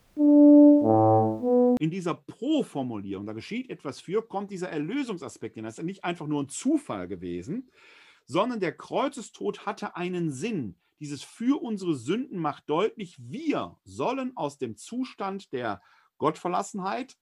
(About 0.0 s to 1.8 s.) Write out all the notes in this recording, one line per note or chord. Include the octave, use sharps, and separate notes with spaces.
D4
A2
B3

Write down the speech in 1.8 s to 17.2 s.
in dieser Pro-Formulierung, da geschieht etwas für, kommt dieser Erlösungsaspekt hin. Das ist nicht einfach nur ein Zufall gewesen, sondern der Kreuzestod hatte einen Sinn. Dieses für unsere Sünden macht deutlich, wir sollen aus dem Zustand der Gottverlassenheit,